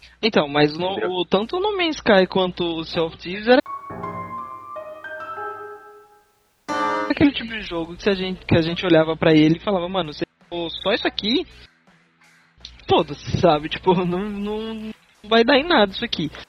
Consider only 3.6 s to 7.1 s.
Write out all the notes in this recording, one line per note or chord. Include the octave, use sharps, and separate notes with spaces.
C#6
A#1
C6
D6
D#5
G6
E6
G#4
G#2 D4